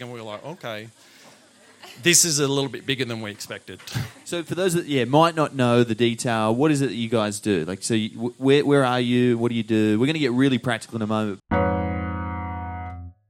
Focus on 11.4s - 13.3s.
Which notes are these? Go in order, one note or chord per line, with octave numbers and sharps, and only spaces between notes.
F2 G#2 B4 C#5